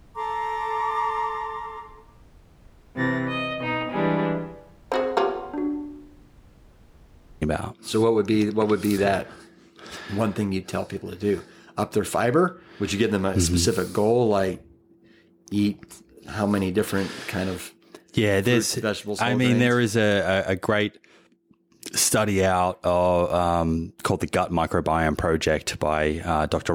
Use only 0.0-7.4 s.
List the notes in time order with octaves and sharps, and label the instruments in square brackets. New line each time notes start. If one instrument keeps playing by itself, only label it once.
[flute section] A4 A#5 C6 D6
[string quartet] C3 E3 A6 A#6
D#5
B2 D#4
E3 G3 G#3 D4
[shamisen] C4 F#4 G#4 [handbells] C5
[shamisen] B3 C#4 F4 [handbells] G4
[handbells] D4 F#4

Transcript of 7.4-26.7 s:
about. So what would be what would be that one thing you'd tell people to do? Up their fiber? Would you give them a Mm-hmm. specific goal like eat how many different kind of Yeah, there's vegetables, I mean, grains. there is a, a, a great study out of, um, called the Gut Microbiome Project by uh, Dr.